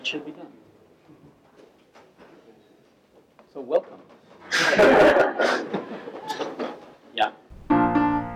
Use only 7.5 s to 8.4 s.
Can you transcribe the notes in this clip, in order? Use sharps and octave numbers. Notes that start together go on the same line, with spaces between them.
A#2 F3 D4
D4